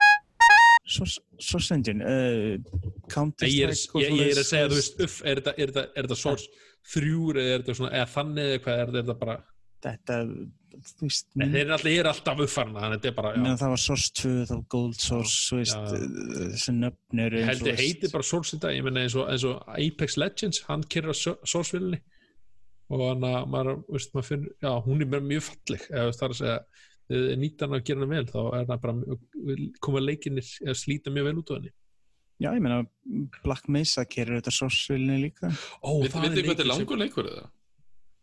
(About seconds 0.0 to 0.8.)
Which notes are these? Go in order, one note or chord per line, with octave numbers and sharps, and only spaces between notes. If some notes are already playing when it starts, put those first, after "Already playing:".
G#5
A#5
G#5
A#5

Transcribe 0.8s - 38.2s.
Source Engine uh, Counter er, Strike ég, ég er að segja, þú veist, uff, er þetta, er þetta, er þetta Source þrjúr eða er þetta svona, eða þannig eða hvað er er þetta bara, þetta, veist nei, þeir eru alltaf, er alltaf uppfærna, þannig að þetta er bara, já, meðan það var Source 2 þá Gold Source, uh, þessi nöfn eru eins og heldur heitir bara Source þetta, ég menna eins og, eins og Apex Legends, hann kerir á Sourcevillinni og hann að maður, veist, maður finnur, já, hún er mjög falleg, eða það er að segja, nýtan að gera hana vel, þá er það bara koma leikinir, eða slíta mjög vel út á henni. já, ég meina Black Mesa kerir þetta Sourcevillinni líka. Er hvað þetta er langur leikur eða?